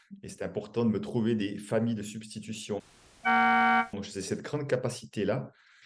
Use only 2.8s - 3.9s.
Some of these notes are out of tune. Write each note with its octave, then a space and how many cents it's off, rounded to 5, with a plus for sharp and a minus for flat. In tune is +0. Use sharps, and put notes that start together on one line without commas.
A#3 -15 F#5 +35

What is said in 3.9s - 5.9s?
Donc, j'ai cette grande capacité-là.